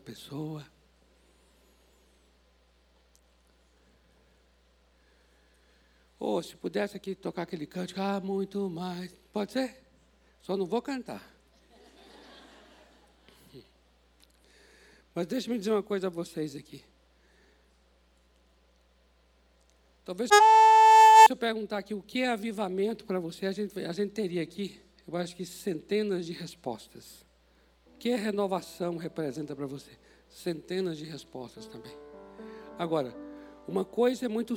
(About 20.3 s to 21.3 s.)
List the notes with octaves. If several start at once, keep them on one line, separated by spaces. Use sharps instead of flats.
G#4
A4